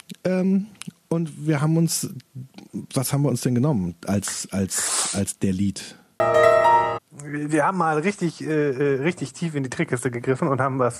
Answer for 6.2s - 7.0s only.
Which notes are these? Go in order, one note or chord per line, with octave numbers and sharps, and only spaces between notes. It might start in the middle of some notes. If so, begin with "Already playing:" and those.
Already playing: A#2 A#4 D#5 E5
D#5
E5
A#5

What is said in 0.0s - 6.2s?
Ähm, und wir haben uns, was haben wir uns denn genommen als, als, als der Lied?